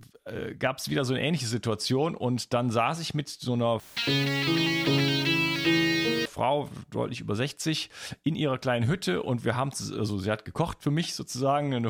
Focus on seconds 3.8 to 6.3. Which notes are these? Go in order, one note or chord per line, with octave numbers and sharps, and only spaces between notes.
A#3
C#3 B3
C#4
E4
E3 D#4
D#4
C#4
C#3 D#4
E4
D#4
E3 E4
C#4
E3 D#4
A#3